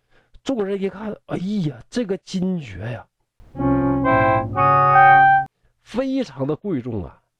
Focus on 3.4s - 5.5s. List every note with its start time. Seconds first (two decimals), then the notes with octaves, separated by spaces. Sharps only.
3.55 C2 F3 C#4
4.04 A#1 G#2 E4 C5 G5
4.55 C#3 C#4 F#4 D#6
4.94 G5